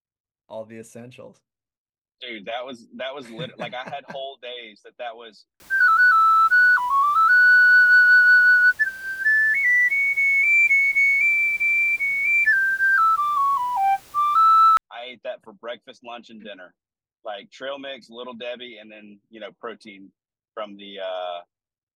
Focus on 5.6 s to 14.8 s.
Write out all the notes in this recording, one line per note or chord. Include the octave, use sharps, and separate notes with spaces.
G6
F#6
E6
F#6
E6
F#6
B5
C#6
D6
E6
F#6
A6
G6
A6
C#7
B6
C#7
C#7
D7
C#7
C#7
D7
D7
C#7
D7
A6
G6
G6
E6
D6
C#6
B5
G5
D6
E6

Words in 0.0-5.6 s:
All the essentials. Dude, that was that was lit. like I had whole days that that was.